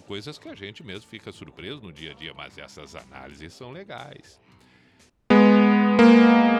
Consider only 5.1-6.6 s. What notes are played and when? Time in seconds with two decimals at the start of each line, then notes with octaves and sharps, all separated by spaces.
5.30 G#3 B3
5.99 A#3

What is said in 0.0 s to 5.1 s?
coisas que a gente mesmo fica surpreso no dia a dia, mas essas análises são legais.